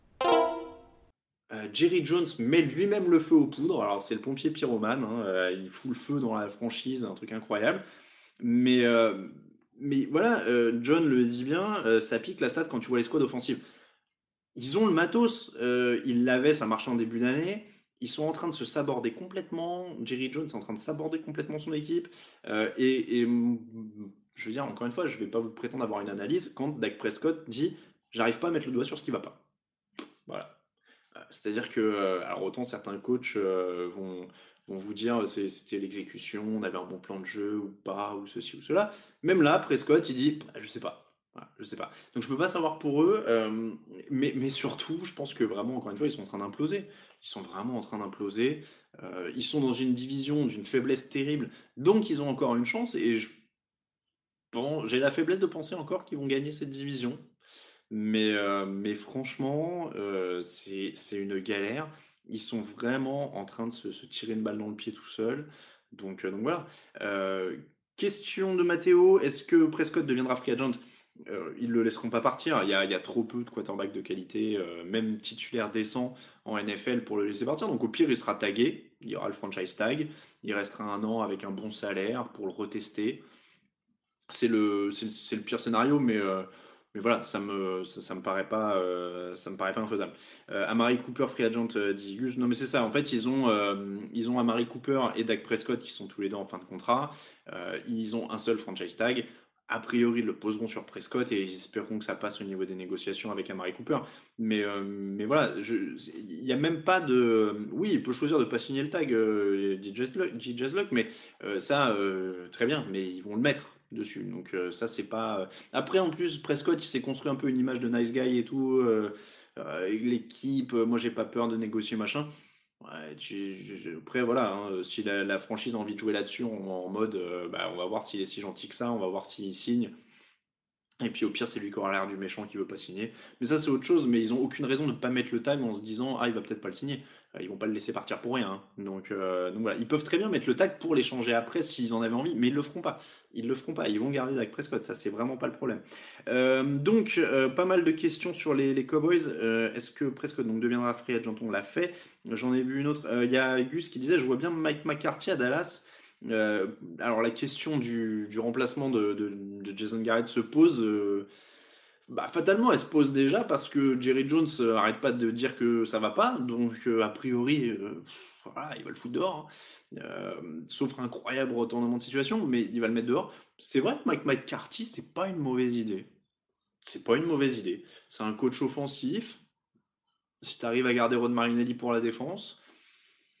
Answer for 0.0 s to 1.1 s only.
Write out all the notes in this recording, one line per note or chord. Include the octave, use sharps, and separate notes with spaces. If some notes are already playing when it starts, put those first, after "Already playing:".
C4 E4 F4 A#4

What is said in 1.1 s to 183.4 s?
euh, Jerry Jones met lui-même le feu aux poudres. Alors, c'est le pompier pyromane. Hein, euh, il fout le feu dans la franchise, un truc incroyable. Mais, euh, voilà, John le dit bien, ça pique la stat quand tu vois les squads offensives. Ils ont le matos. ils l'avaient, ça marchait en début d'année. Ils sont en train de se saborder complètement. Jerry Jones est en train de saborder complètement son équipe. et, je veux dire, encore une fois, je ne vais pas vous prétendre avoir une analyse quand Dak Prescott dit J'arrive pas à mettre le doigt sur ce qui va pas. Voilà. Euh, c'est-à-dire que, euh, alors autant certains coachs euh, vont, vous dire c'était l'exécution, on avait un bon plan de jeu ou pas, ou ceci ou cela. Même là, Prescott, il dit je sais pas. je sais pas. Donc je peux pas savoir pour eux, mais, surtout, je pense que vraiment, encore une fois, ils sont en train d'imploser. Ils sont vraiment en train d'imploser. ils sont dans une division d'une faiblesse terrible, donc ils ont encore une chance. Et j'ai la faiblesse de penser encore qu'ils vont gagner cette division. Mais, euh, mais franchement, euh, c'est une galère. Ils sont vraiment en train de se, tirer une balle dans le pied tout seul. Donc, euh, donc voilà. question de Matteo, est-ce que Prescott deviendra free agent? Ils ne le laisseront pas partir. Il y, a, trop peu de quarterbacks de qualité, même titulaire décent en NFL pour le laisser partir. Donc au pire, il sera tagué. Il y aura le franchise tag. Il restera un an avec un bon salaire pour le retester. C'est le, pire scénario, mais mais voilà, ça me ça, me paraît pas euh, ça me paraît pas infaisable. Euh, Amari Cooper free agent euh, dit Gus. Non mais c'est ça. En fait, ils ont ils ont Amari Cooper et Dak Prescott qui sont tous les deux en fin de contrat. ils ont un seul franchise tag. A priori, ils le poseront sur Prescott et ils espéreront que ça passe au niveau des négociations avec Amari Cooper. Mais mais voilà, il n'y a même pas de. Oui, il peut choisir de pas signer le tag DJ Luck, mais ça très bien. Mais ils vont le mettre dessus. Donc euh, ça, c'est pas... Euh, après, en plus, Prescott, il s'est construit un peu une image de nice guy et tout. Euh, l'équipe, moi, j'ai pas peur de négocier, machin. Après, voilà, hein, si la, franchise a envie de jouer là-dessus en, mode, bah, on va voir s'il est si gentil que ça, on va voir s'il signe. Et puis au pire, c'est lui qui aura l'air du méchant qui veut pas signer. Mais ça, c'est autre chose. Mais ils ont aucune raison de ne pas mettre le tag en se disant ah il va peut-être pas le signer. Euh, ils vont pas le laisser partir pour rien. Hein. Donc, euh, donc voilà, ils peuvent très bien mettre le tag pour l'échanger après s'ils en avaient envie, mais ils le feront pas. Ils le feront pas. Ils vont garder avec Prescott. Ça, c'est vraiment pas le problème. Euh, donc pas mal de questions sur les, les Cowboys. Est-ce que Prescott donc deviendra free agent? On l'a fait. J'en ai vu une autre. Il y a Gus qui disait je vois bien Mike McCarthy à Dallas. Euh, alors la question du, remplacement de, Jason Garrett se pose. Euh, bah, fatalement, elle se pose déjà parce que Jerry Jones euh, arrête pas de dire que ça va pas, donc a priori, voilà, il va le foutre dehors. Hein. sauf un incroyable retournement de situation, mais il va le mettre dehors. C'est vrai que Mike McCarthy, c'est pas une mauvaise idée. c'est pas une mauvaise idée. C'est un coach offensif. Si tu arrives à garder Rod Marinelli pour la défense,